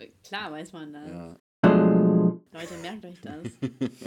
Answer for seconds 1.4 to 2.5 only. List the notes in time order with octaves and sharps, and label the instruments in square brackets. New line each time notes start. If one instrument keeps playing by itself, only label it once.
[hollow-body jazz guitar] B2 F3 F#3 G#3 A3 D4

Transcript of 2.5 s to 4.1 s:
Leute, merkt euch das.